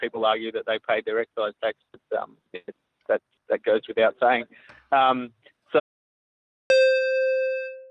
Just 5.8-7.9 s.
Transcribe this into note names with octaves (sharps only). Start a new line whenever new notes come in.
C5